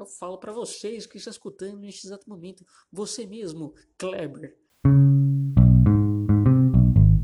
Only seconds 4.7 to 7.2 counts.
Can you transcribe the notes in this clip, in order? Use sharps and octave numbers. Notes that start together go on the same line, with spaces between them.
C#3
B1
G#2
G#2
C3
B1
G#1